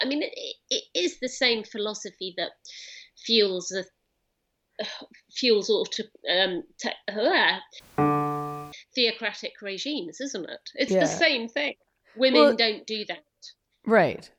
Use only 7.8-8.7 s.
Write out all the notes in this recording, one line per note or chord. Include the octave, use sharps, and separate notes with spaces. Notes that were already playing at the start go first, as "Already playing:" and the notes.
D3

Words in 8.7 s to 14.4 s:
theocratic regimes, isn't it? It's Yeah. the same thing. Women Well- don't do that. Right.